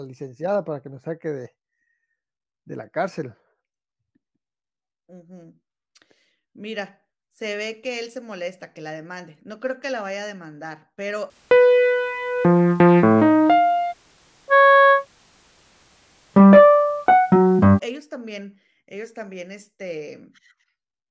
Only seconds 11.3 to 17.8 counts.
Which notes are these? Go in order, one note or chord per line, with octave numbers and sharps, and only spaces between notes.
B4
F3
F3
A2
D#4
F5
C#5
G3
D5
F#5
F#3
G2